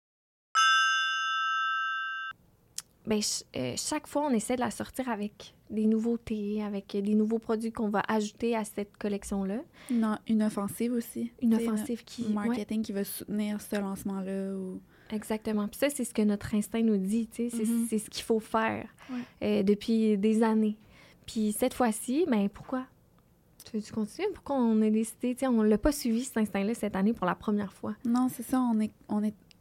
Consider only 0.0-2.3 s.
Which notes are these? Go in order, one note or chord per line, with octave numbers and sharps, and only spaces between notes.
E6 G6 F7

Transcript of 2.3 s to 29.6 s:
ben, ch- euh, chaque fois, on essaie de la sortir avec des nouveautés, avec des nouveaux produits qu'on va ajouter à cette collection-là. Une, une offensive aussi. Une offensive qui... ouais, marketing qui va soutenir ce lancement-là. Ou... exactement. Puis ça, c'est ce que notre instinct nous dit, tu sais. C'est Mhm. c'est ce qu'il faut faire Ouais. depuis des années. Puis cette fois-ci, ben pourquoi? Tu veux-tu continuer? Pourquoi on a décidé? Tu sais, on l'a pas suivi, cet instinct-là, cette année pour la première fois? Non, c'est ça, on est, on est,